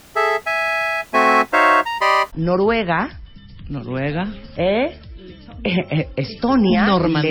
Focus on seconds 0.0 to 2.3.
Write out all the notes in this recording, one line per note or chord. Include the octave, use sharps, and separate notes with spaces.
G#4 A4 E5
E5 G#5
A3 C4 F#4 E5 G#5
D#4 F#4 C5 C#5 E5 F5
A#5
G4 D5 D#5 B5 C6